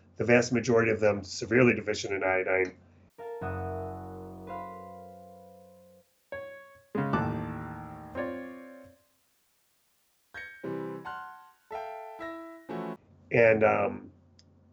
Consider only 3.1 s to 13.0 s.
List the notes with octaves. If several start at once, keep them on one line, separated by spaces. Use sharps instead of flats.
A#4 F5 A5
F#1 F#4 E5 F#5 D#6
B4 C5 F5 B5
C#5
C#3 G#3
A1 D#2 A3 A5 D6 F#6
C4 F4 C#5 D5
G6 G#6 A#6 C#7
C3 E3 G3 C4
F#5 A5 C6 F6 F#6
A4 E5 F5 G5
E4 E5 A#6
E3 F3 A3 C#4 E4 F#4